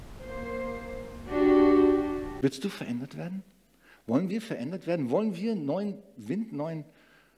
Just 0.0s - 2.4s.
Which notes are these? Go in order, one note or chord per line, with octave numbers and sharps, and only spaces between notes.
A#3 C5
D4 F#4 G4